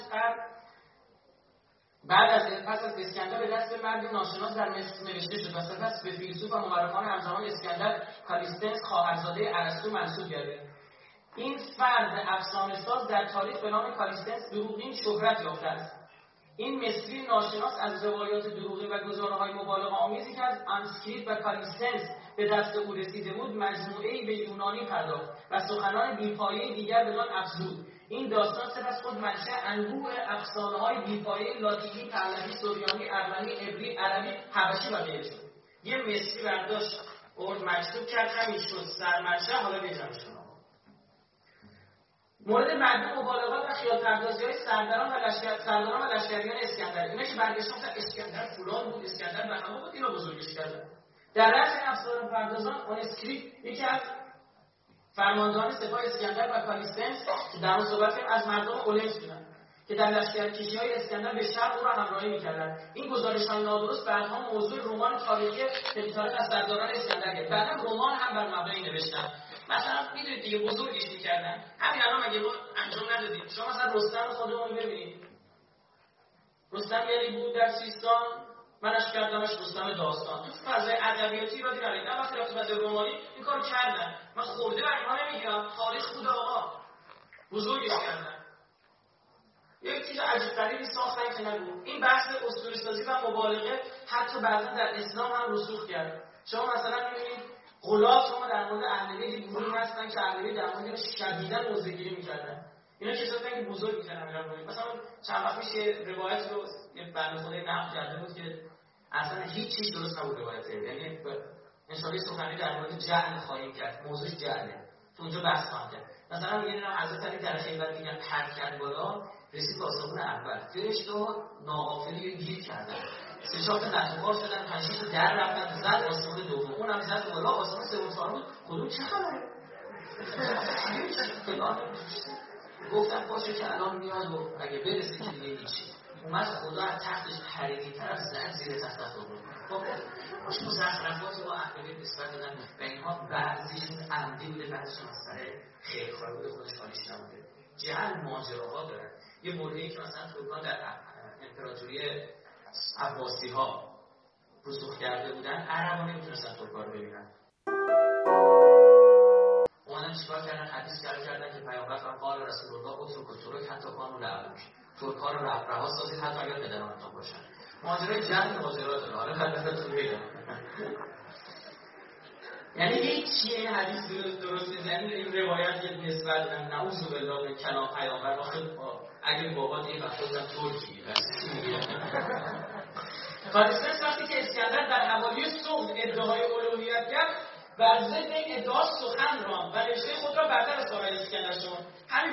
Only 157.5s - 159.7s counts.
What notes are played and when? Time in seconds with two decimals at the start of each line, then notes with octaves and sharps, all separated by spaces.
157.67 G4
157.88 E5
158.25 F#3 C#4 F#4 B4
158.61 B4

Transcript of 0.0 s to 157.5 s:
قرن بعد از پس از اسکندر به دست مردی ناشناس در مصر نوشته شد. و سپس به فیلسوف و مورخان همزمان اسکندر کالیستنس خواهرزاده ارسطو منصوب گردید این فرد افسانه ساز در تاریخ به نام کالیستنس دروغین شهرت یافته است. این مصری ناشناس از روایات دروغی و گزارش‌های مبالغه آمیزی که از اونسکریت و کالیستنس به دست او رسیده بود مجموعه به یونانی پرداخت و سخنان بیپایه دیگر به آن افزود. این داستان سپس خود منشأ انبوه افسانه های بیپایه لاتینی پهلوی سریانی ارمنی عبری عربی حبشی و غیره شد یه مصری برداشت ارد مکتوب کرد همین شد سرمنشأ حالا بیجمش شما. مورد مردم مبالغات و خیال پردازی های سرداران و سرداران و لشکریان اسکندر اینا که برگشتن اسکندر فلان بود اسکندر به بود اینا بزرگش کردن. در رأس افسانه پردازان اون اسکریپت یکی از فرماندهان سپاه اسکندر و کالیستنس که در اون صحبت از مردم اولنس بودن که در لشکرکشی های اسکندر به شرق او را همراهی می‌کردن. این گزارش های نادرست بعدها موضوع رمان تاریخی تاریخ از سرداران اسکندر گرفت. بعدا رمان هم بر مبنای نوشتن. مثلا می‌دونید دیگه بزرگش می‌کردن همین الان مگه انجام ندادید شما مثلا رستم خودمون ببینید رستم یعنی بود در سیستان منش کردمش رستم داستان. تو فضای ادبیاتی را دیدن نه وقتی رفت فضای رومانی این کار کردن من خورده بر اینها نمی‌گیرم تاریخ بود آقا. بزرگش کردن یک چیز عجیب غریبی ساختن که نگو. این بحث اسطوره سازی و مبالغه حتی بعضا در اسلام هم رسوخ کرد. شما مثلا می‌بینید غلاف شما در مورد اهل گروهی هستن که اهل در مورد شدیدا موزگیری می‌کردن. اینا کسایی که بزرگ می‌کنن مثلا چند وقت میشه روایت رو یه بنده خدای نقل کرده بود که اصلا هیچ چیز درست نبود روایت یعنی انشاءالله سخنی در مورد جعل خواهیم کرد. موضوع جعله. تو اونجا بحث خواهم کرد. مثلا میگن اینا حضرت علی در خیبر میگن پر کرد بالا رسید به اول. فرشته ناغافلی گیر کردن. تا نتوار شدن پنج تا در رفتن زد آسمون دوم. اونم زد بالا آسمون سوم چهارم کدوم چه خبره؟ گفتم باشه که الان میاد و اگه برسه که دیگه اومد خدا از تختش پریدی طرف زد زیر تخت خود خب باش مزخرفات با اهل نسبت دادن و اینها بعضیشون عمدی بوده بعضیشون از سر خیرخواهی بوده خودش حالیش نبوده. جهل ماجراها داره. یه موردی که مثلا ترکان در امپراتوری عباسی ها رسوخ کرده بودن عربا نمی‌تونستن ترکا رو ببینن.